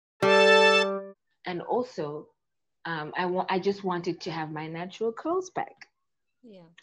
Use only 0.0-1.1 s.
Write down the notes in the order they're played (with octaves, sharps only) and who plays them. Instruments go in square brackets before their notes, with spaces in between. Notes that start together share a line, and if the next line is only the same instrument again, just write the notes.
[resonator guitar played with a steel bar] G3 [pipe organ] A4 A5